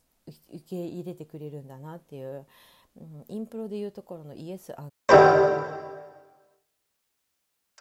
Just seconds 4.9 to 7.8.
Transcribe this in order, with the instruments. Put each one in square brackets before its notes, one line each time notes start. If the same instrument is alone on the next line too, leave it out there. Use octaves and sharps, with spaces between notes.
[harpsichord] D3 D#3 G4 B4 C5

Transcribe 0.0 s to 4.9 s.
受け入れてくれるんだなっていううん、インプロでいうところのイエス